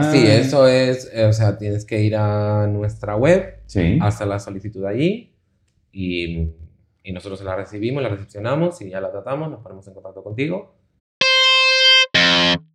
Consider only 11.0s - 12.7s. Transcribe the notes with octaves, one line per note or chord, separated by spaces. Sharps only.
C5
F2